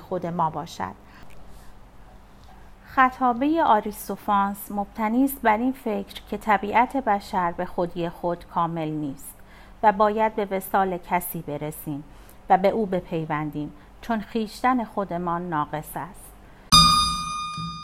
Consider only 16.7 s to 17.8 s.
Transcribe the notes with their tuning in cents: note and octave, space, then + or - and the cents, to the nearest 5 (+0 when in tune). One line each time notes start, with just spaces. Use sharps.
D#6 -35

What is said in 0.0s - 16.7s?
خود ما باشد. خطابه آریستوفانس مبتنی است بر این فکر که طبیعت بشر به خودی خود کامل نیست و باید به وسال کسی برسیم و به او بپیوندیم چون خیشتن خودمان ناقص است.